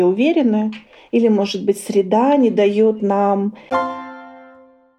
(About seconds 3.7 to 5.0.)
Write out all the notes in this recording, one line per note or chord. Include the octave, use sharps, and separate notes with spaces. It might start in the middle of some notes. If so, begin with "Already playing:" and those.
C4 F5 A5 C6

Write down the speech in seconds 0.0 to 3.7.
уверены. Или, может быть, среда не дает нам